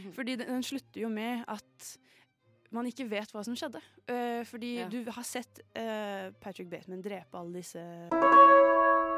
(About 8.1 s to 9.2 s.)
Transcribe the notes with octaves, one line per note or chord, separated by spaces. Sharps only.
E4
C#5
C#5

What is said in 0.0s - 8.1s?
fordi den, slutter jo med at man ikke vet hva som skjedde. Eh, fordi Ja. du har sett eh, Patrick Bateman drepe alle disse